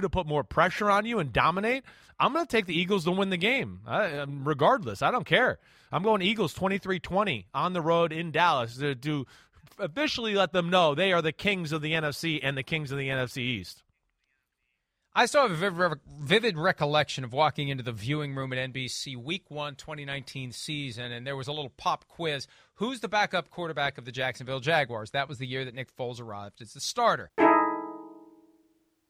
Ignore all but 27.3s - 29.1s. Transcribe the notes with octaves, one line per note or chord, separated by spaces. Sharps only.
D#4 E4 G#4 A4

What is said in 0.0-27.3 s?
to put more pressure on you and dominate. I'm going to take the Eagles to win the game, I, um, regardless. I don't care. I'm going Eagles 23-20 on the road in Dallas to, to officially let them know they are the kings of the NFC and the kings of the NFC East. I still have a vivid, vivid, recollection of walking into the viewing room at NBC Week One 2019 season, and there was a little pop quiz. Who's the backup quarterback of the Jacksonville Jaguars? That was the year that Nick Foles arrived as the starter.